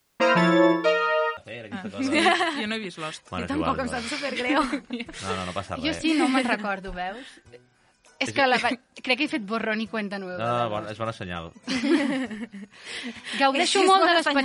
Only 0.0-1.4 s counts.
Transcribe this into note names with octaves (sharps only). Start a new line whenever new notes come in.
A#3 E4 C5 A#5 D#6 F6
F3 E4 A4 C#5 A6
A#4 D#5 A#5 F6